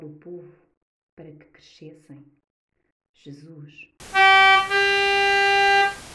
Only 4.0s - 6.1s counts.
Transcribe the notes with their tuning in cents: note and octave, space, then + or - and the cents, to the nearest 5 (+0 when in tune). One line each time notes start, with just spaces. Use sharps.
G4 -25
G4 +25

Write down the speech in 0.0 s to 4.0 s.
o povo para que crescessem, Jesus